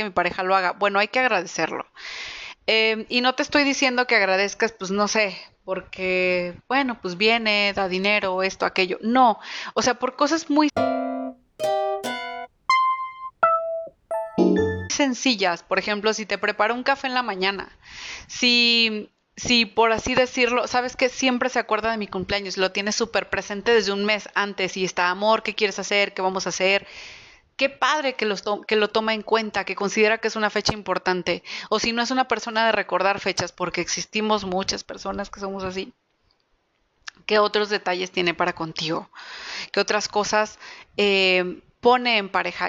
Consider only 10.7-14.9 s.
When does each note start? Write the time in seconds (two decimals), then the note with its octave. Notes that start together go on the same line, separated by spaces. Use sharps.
10.76 C4 B4 D5 E5 F5
11.59 G4 D#5
12.04 B3 F5 F#5
12.69 C6
13.43 E5
14.11 E5 A5
14.38 F#3 A#3 D4 E4 F4 G#4
14.56 F#2 A4 A6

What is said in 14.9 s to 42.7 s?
sencillas. Por ejemplo, si te preparo un café en la mañana, si si por así decirlo, sabes que siempre se acuerda de mi cumpleaños, lo tiene súper presente desde un mes antes y está amor, ¿qué quieres hacer? ¿Qué vamos a hacer? Qué padre que, que lo toma en cuenta, que considera que es una fecha importante. O si no es una persona de recordar fechas, porque existimos muchas personas que somos así. ¿Qué otros detalles tiene para contigo? ¿Qué otras cosas eh, pone en pareja.